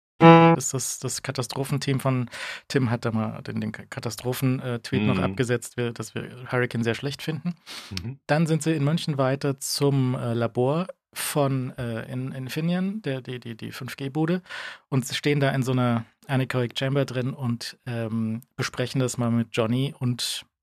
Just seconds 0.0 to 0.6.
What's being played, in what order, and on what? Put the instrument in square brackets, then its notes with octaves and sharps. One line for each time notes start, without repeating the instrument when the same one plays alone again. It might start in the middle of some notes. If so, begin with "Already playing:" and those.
[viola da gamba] E3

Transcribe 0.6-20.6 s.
Ist das, das Katastrophenteam von Tim hat da mal den, den Katastrophen-Tweet noch Mhm. abgesetzt, wir- dass wir Hurricane sehr schlecht finden. Mhm. Dann sind sie in München weiter zum äh, Labor von äh, in, Infineon, der, die, die, die 5G-Bude, und sie stehen da in so einer Anechoic Chamber drin und ähm, besprechen das mal mit Johnny und